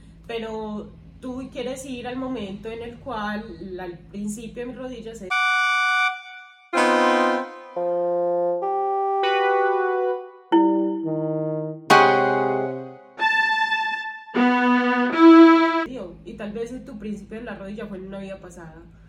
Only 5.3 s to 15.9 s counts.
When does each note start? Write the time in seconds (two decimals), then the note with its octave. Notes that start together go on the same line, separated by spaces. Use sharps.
5.31 F#5 D6
6.74 B3 C4 D#4 F4
7.77 F3
8.62 G4
9.23 F#4 B4
10.52 G3 E4
11.05 D#3
11.90 C3 G#3 G4 G#4 C#5 F#5 C#6
13.20 A5
14.35 B3
15.13 E4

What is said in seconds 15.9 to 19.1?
dio y tal vez tu principio de la rodilla fue en una vida pasada